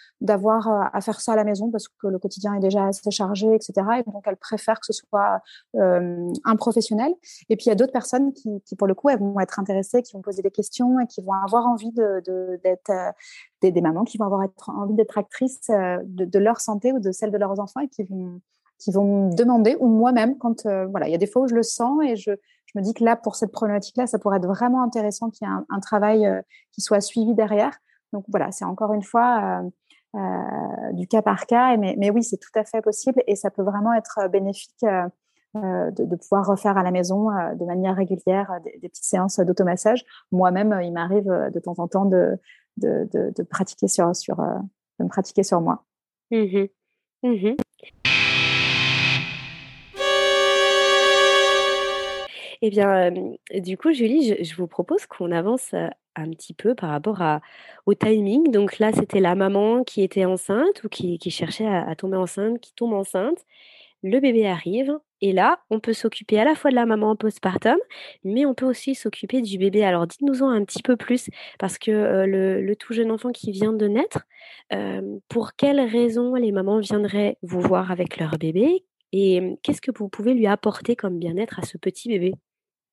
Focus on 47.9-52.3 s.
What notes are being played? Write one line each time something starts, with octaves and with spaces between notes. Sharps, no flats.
C3 E3
G4 C#5 D5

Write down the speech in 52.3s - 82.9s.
eh bien, du coup, Julie, je vous propose qu'on avance un petit peu par rapport au timing. Donc là, c'était la maman qui était enceinte ou qui, cherchait à, tomber enceinte, qui tombe enceinte. Le bébé arrive et là, on peut s'occuper à la fois de la maman postpartum, mais on peut aussi s'occuper du bébé. Alors dites-nous-en un petit peu plus parce que euh, le, tout jeune enfant qui vient de naître, pour quelles raisons les mamans viendraient vous voir avec leur bébé? Et qu'est-ce que vous pouvez lui apporter comme bien-être à ce petit bébé?